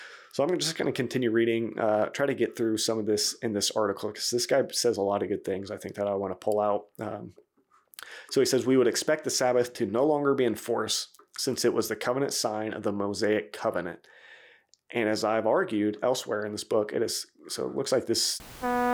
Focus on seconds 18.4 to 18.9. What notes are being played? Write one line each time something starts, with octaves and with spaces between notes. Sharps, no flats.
B3